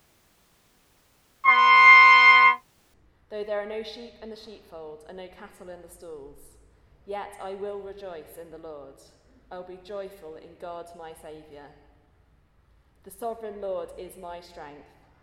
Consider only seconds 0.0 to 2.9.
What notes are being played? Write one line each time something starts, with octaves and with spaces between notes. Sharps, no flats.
B3 C6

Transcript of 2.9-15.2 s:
though there are no sheep in the sheepfold and no cattle in the stalls, yet I will rejoice in the Lord. I will be joyful in God my Saviour. The sovereign Lord is my strength.